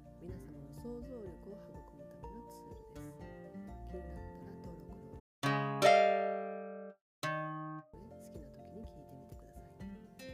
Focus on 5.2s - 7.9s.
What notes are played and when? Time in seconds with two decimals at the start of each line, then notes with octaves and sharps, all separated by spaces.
5.43 C#3 G#3
5.82 G3 A4 D#5 F5
7.23 D#3